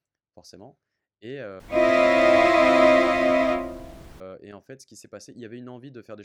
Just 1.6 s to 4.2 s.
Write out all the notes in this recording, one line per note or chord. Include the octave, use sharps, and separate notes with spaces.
C4 E4 F4 C#5 D#5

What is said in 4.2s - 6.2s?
et en fait, ce qui s'est passé, il y avait une envie de faire des